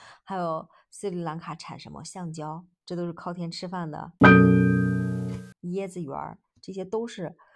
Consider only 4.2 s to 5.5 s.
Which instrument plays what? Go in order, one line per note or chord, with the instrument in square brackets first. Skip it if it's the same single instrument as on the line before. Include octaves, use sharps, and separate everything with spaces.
[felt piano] F#2 B2 A4 D#6 G6 D7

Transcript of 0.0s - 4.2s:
还有斯里兰卡产什么橡胶，这都是靠天吃饭的。